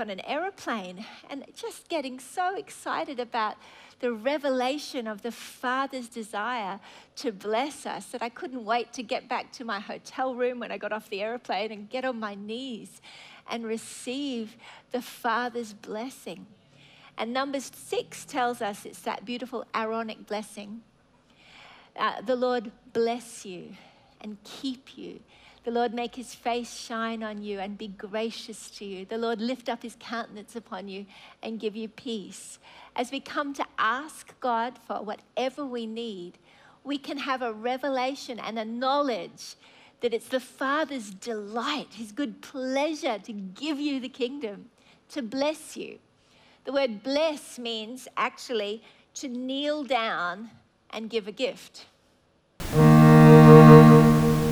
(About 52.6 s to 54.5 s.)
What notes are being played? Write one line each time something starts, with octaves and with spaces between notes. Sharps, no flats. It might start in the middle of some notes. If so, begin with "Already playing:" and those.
D#3 A#3